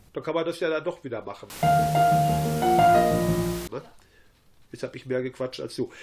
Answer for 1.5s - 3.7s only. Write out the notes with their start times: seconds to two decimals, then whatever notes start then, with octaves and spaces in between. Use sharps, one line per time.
1.63 D#2 F5
1.79 D#2
1.95 D#3 F5
2.11 D#2
2.29 D#2
2.45 A#3
2.62 F3 F#5
2.78 A#1 F5
2.94 A#3 D#5
3.11 A#1
3.28 A#1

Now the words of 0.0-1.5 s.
Dann kann man das ja dann doch wieder machen.